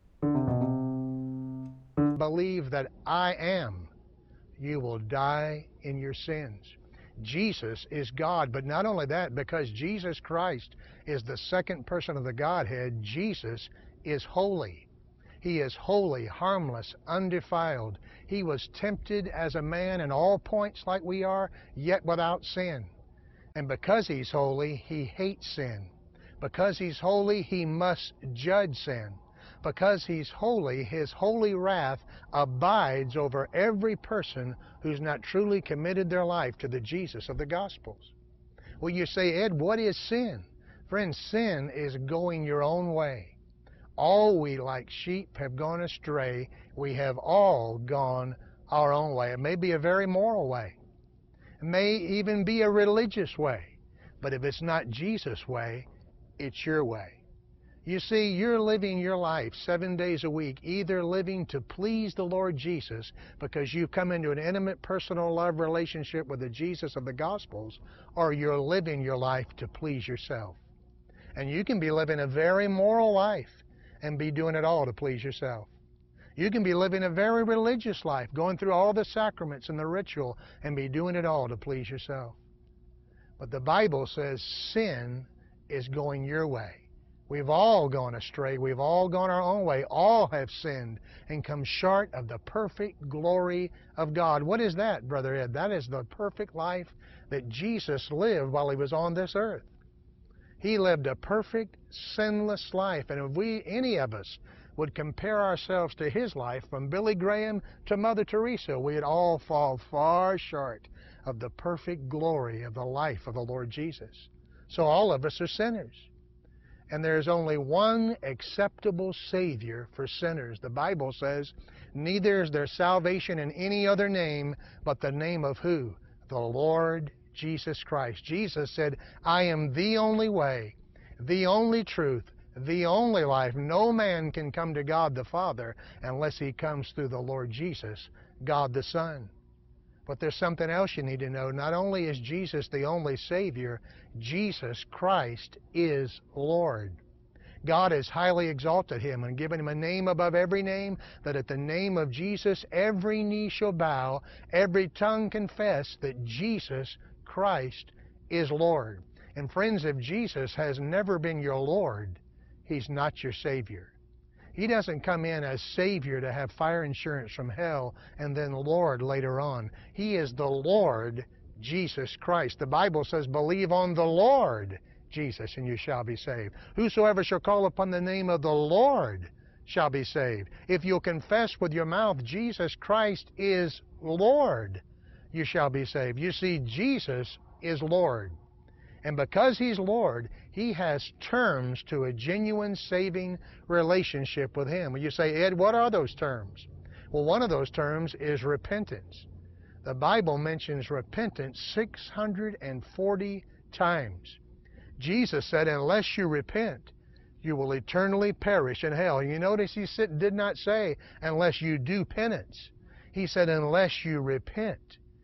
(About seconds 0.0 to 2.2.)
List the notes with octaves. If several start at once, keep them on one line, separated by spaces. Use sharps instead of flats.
D3
C3
B2
C3
D3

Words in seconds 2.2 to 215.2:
believe that I am, you will die in your sins. Jesus is God, but not only that, because Jesus Christ is the second person of the Godhead, Jesus is holy. He is holy, harmless, undefiled. He was tempted as a man in all points like we are, yet without sin. And because He's holy, He hates sin. Because He's holy, He must judge sin. Because He's holy, His holy wrath abides over every person who's not truly committed their life to the Jesus of the Gospels. Well, you say, Ed, what is sin? Friends, sin is going your own way. All we like sheep have gone astray. We have all gone our own way. It may be a very moral way. It may even be a religious way. But if it's not Jesus' way, it's your way. You see, you're living your life seven days a week, either living to please the Lord Jesus because you've come into an intimate personal love relationship with the Jesus of the Gospels, or you're living your life to please yourself. And you can be living a very moral life and be doing it all to please yourself. You can be living a very religious life, going through all the sacraments and the ritual, and be doing it all to please yourself. But the Bible says sin is going your way. We've all gone astray. We've all gone our own way. All have sinned and come short of the perfect glory of God. What is that, Brother Ed? That is the perfect life that Jesus lived while he was on this earth. He lived a perfect, sinless life. And if we, any of us, would compare ourselves to his life, from Billy Graham to Mother Teresa, we'd all fall far short of the perfect glory of the life of the Lord Jesus. So all of us are sinners. And there's only one acceptable Savior for sinners. The Bible says, Neither is there salvation in any other name but the name of who? The Lord Jesus Christ. Jesus said, I am the only way, the only truth, the only life. No man can come to God the Father unless he comes through the Lord Jesus, God the Son. But there's something else you need to know. Not only is Jesus the only Savior, Jesus Christ is Lord. God has highly exalted him and given him a name above every name, that at the name of Jesus every knee shall bow, every tongue confess that Jesus Christ is Lord. And friends, if Jesus has never been your Lord, he's not your Savior. He doesn't come in as Savior to have fire insurance from hell and then Lord later on. He is the Lord Jesus Christ. The Bible says, believe on the Lord Jesus and you shall be saved. Whosoever shall call upon the name of the Lord shall be saved. If you'll confess with your mouth Jesus Christ is Lord, you shall be saved. You see, Jesus is Lord. And because He's Lord, He has terms to a genuine saving relationship with Him. And you say, Ed, what are those terms? Well, one of those terms is repentance. The Bible mentions repentance 640 times. Jesus said, unless you repent, you will eternally perish in hell. You notice he did not say, unless you do penance. He said, unless you repent